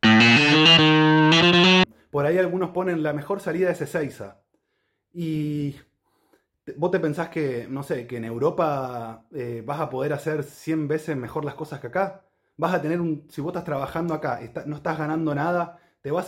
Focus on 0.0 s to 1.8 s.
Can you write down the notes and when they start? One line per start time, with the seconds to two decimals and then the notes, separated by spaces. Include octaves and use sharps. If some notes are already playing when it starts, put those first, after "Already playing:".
0.04 A2
0.20 A#2
0.36 D3
0.52 D#3
0.65 E3
0.79 D#3
1.32 E3
1.42 F3
1.53 F3
1.64 F#3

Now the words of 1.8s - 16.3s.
por ahí algunos ponen la mejor salida de Ezeiza. Y vos te pensás que, no sé, que en Europa eh, vas a poder hacer 100 veces mejor las cosas que acá. Vas a tener un, si vos estás trabajando acá, no estás ganando nada, te vas